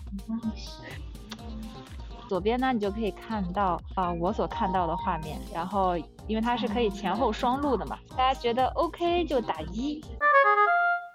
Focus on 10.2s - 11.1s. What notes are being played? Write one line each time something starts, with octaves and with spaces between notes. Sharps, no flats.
D5
C#5
G#4
G#4
F5